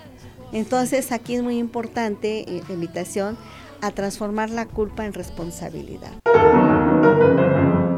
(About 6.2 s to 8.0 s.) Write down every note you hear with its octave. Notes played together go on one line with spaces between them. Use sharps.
A#4
D#2 A4
D#3 F#3 B3
D#2
D#3 F#3 B3
G1 A#4
F2 C#3 B4
G1 C5
F2 C#3
F2